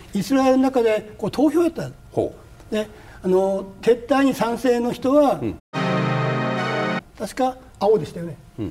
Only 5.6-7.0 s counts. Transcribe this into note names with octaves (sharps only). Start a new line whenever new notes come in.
C3 D#3 F#3 A3 C4 D#5
F#5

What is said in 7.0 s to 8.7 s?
確か青でしたよね、